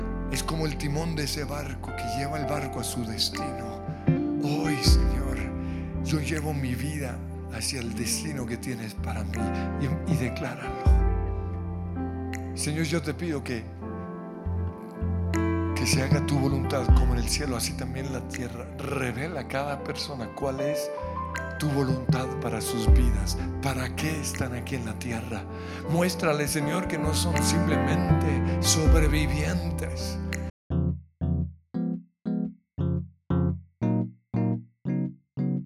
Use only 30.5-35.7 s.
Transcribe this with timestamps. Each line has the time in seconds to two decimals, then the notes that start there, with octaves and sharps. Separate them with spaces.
30.70 E2 C#3 F3
31.22 E2 C#3 F3
31.74 F3 G#3 B3
32.26 F3 G#3 B3
32.78 F2 C#3 F3
33.30 F2 C#3 F3
33.82 A#2 F#3 A#3 D#4
34.34 A#2 F#3 A#3 D#4
34.85 C#3 F#3 B3 D#4
35.37 C#3 F#3 B3 D#4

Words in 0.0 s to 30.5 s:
es como el timón de ese barco que lleva el barco a su destino. Hoy, Señor, yo llevo mi vida hacia el destino que tienes para mí y, y decláralo. Señor, yo te pido que que se haga tu voluntad como en el cielo, así también en la tierra. Revela a cada persona cuál es tu voluntad para sus vidas, para qué están aquí en la tierra. Muéstrale, Señor, que no son simplemente sobrevivientes.